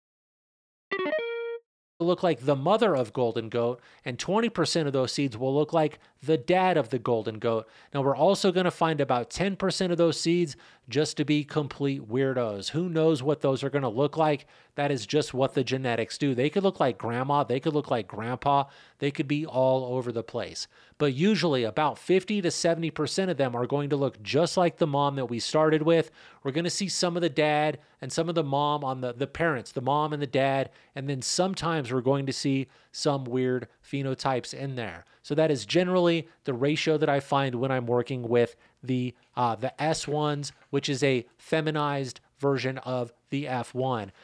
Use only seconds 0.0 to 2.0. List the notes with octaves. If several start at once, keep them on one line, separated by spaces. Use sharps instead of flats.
G4
F#4
D4
D#5
A#4